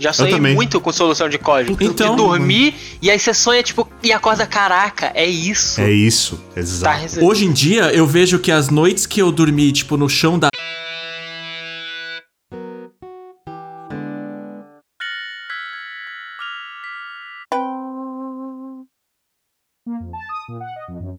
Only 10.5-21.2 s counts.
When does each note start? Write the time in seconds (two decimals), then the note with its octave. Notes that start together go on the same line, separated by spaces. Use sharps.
10.55 B4 E5
12.52 F#3 B3 A#4
13.02 F#4
13.47 E3 G4
13.90 D3 G#3 B3 D4
15.00 F6 F#6 A6 A#6 C#7 F#7
15.50 E6 F#6 G#6 B6
15.73 G#6
16.07 G#6
16.39 D6 F6 F7
16.84 B6
17.52 C4 B4 G5
19.86 A#3
20.00 F2
20.13 A5
20.29 D#6
20.48 A#2
20.60 F#5
20.76 D#5
20.88 F2
21.00 F#2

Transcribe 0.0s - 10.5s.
Já sonhei muito com solução de código. Então, de dormir e aí você sonha, tipo, e acorda, caraca, é isso. É isso, Tá exato. resolvido. Hoje em dia, eu vejo que as noites que eu dormi, tipo, no chão da